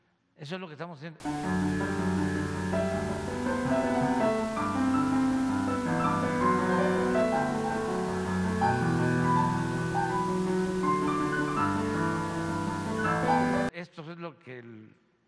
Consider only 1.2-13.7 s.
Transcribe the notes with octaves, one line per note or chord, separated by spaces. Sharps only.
D3 F#5
F#2
D3
G3
F#2
D3
D3
F#2
G3 E5
D2
G3
B3
B3 C5
C3
E5
B3
F#5
C3
A3 E5
A3
G2 D6
C4
D3 E6
C4
C4
G2
B3 E6
A1
E6
G2 D6
B3
F#3 C6
F#3
C5
F#3 D5
B3
A3 E5
G1 G5
F#5
A3
G5
A3
F#3 F#5
F#2
F#2
A3
B2 G5
E2
B2
E2
B5
F#3 A5
E2
E2
E2 G5
A5
F#3 B5
F#3
F#3
F#3
D3 C6
D3
D6
D3
F#6
D3
D6
G2 E6
A3
E3
E3
E3
G2
G2
A3
F#6
A1 E6
B3
G5
G3
D5